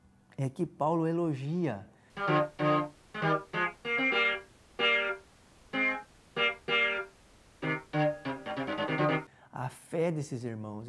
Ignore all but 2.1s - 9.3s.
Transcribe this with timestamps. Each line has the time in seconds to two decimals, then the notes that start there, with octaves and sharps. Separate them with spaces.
2.17 G3
2.27 D3 F3
2.59 D3 F3
3.14 G#3
3.22 D#3 G3
3.53 F3 G#3
3.85 A#3
3.98 C4
4.12 G3 A#3
4.79 G3 A#3
5.73 G#3 C4
6.36 G3 A#3
6.68 G3 A#3
7.62 C3 D#3
7.93 D3
8.25 C3
8.46 G#2
8.57 C3
8.67 G2
8.78 G2
8.88 C3 D#3
8.98 D3 F3
9.08 C3 D#3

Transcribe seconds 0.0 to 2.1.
é que Paulo elogia